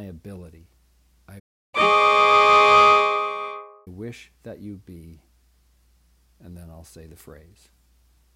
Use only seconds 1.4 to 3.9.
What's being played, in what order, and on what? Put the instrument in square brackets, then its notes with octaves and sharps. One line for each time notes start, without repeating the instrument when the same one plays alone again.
[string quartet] G#4 C5 D#5 C#6 D6